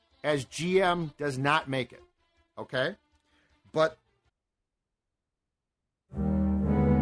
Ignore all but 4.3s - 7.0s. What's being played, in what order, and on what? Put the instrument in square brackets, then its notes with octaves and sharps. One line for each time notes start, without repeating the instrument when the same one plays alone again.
[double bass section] D#2 G3
D#2 D3 G#3 B3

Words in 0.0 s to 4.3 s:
as GM does not make it. Okay. But